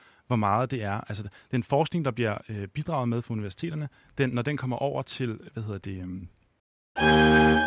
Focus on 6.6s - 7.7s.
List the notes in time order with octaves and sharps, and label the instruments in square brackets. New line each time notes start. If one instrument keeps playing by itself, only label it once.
[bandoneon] D#2 [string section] G#5 G6